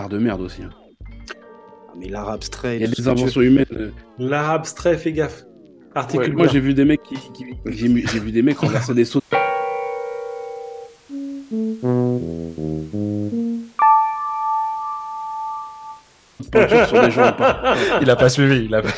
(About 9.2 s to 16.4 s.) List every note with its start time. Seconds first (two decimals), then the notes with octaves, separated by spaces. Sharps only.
9.33 A#4 B4 C#5 G5
11.11 C#4
11.51 A3
11.83 B2
12.20 E2
12.57 D#2
12.93 G#2
13.32 A#3
13.79 A5 D6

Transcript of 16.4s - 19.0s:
de peinture sur des gens. Il a pas suivi.